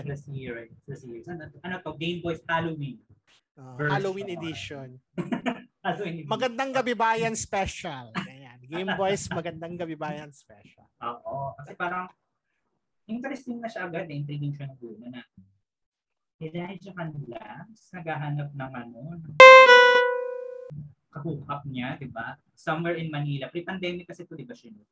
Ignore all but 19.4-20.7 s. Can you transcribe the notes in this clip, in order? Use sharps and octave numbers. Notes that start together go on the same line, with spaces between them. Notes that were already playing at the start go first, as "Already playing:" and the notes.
Already playing: C5
B4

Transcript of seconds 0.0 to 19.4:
Boys, the series. The series. Ano, ano to? Game Boys Halloween. Uh, Version. Halloween edition. Halloween. Magandang Gabi Bayan special. Ayan. Game Boys Magandang Gabi Bayan special. Oo. Kasi parang, interesting na siya agad. Eh. Intriguing siya ng una na. Elijah Canla, naghahanap ng ano,